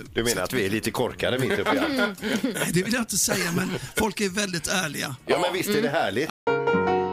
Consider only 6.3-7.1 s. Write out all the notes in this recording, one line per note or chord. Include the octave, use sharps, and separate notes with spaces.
C#3 A#4
A#4
F#2
F#4